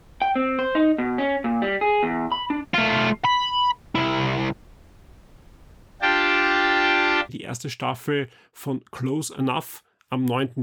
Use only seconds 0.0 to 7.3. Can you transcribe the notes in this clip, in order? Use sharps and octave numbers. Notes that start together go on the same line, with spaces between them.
G5
C4
C5
D#4
B2
C#4
A#2
G3
G#4
E2
B5
D4
A3 F4
B5
C2 E4
D4 F4 G4 G5 A5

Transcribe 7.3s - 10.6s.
die erste Staffel von Close Enough am 9.